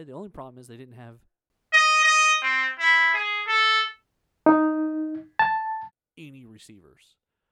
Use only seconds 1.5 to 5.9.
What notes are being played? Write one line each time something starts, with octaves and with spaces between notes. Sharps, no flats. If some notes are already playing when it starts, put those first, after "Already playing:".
D#5
D#5
C4
E4
G#4
A4
D#4
A5